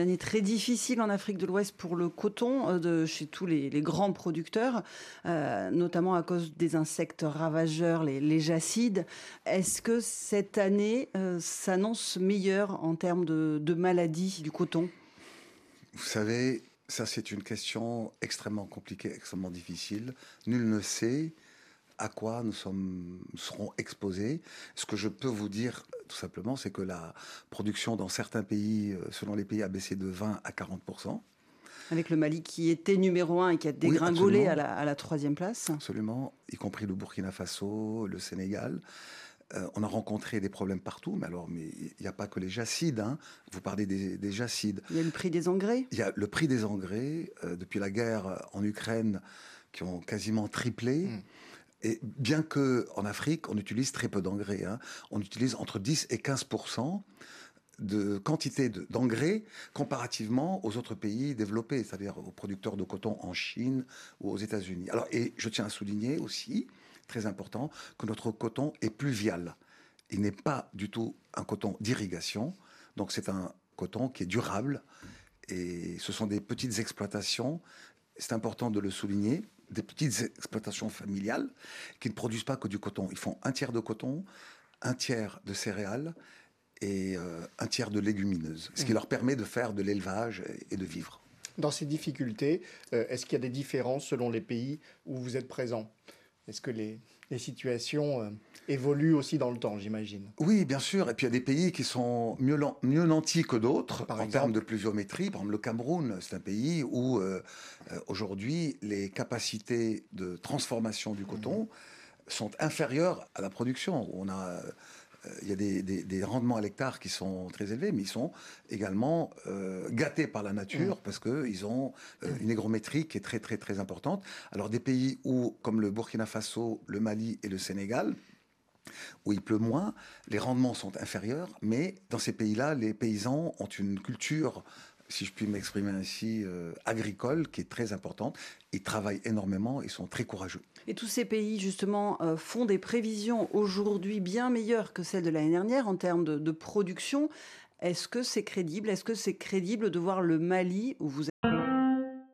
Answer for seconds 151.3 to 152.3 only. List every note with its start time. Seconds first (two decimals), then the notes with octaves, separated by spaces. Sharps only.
151.44 A#3
151.51 E3
151.58 C4